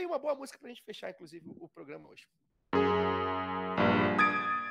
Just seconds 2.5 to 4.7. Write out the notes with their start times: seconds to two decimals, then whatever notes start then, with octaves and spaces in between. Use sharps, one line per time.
2.73 F#2 G#4
3.77 A#1 G2
4.19 D#6 G#6 A6 D7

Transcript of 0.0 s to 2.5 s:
aí uma boa música pra gente fechar, inclusive, o programa hoje.